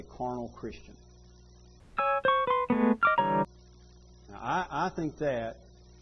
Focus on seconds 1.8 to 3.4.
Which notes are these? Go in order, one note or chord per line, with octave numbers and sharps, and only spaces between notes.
C#5 G#5 E6
C5 C#6
B4 C6
G#3 A3 B3
D#5 D6 F6
D3 E3 G3 C#5 A#5